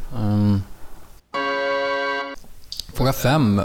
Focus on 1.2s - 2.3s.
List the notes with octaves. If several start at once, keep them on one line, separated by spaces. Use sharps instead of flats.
C#4 G#4 C#5 F5 B5 C#6 G6